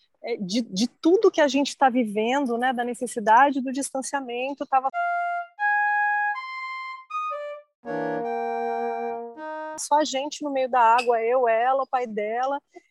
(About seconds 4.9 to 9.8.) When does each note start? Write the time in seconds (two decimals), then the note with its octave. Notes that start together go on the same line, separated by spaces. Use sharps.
4.94 F5
5.59 G#5
6.35 C6
7.10 D#6
7.31 D5
7.86 E3 A#3 D4 C#5
8.24 G5
9.36 D#4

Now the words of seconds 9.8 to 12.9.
só a gente no meio da água, eu, ela, o pai dela,